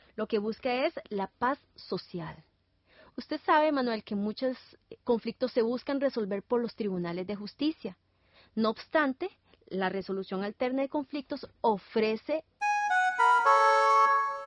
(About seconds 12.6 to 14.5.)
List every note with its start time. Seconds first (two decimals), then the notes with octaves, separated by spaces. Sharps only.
12.62 G#5
12.90 F#5
13.19 A#4 B5
13.45 A4 C#5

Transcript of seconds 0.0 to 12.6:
lo que busca es la paz social. Usted sabe, Manuel, que muchos conflictos se buscan resolver por los tribunales de justicia. No obstante, la resolución alterna de conflictos ofrece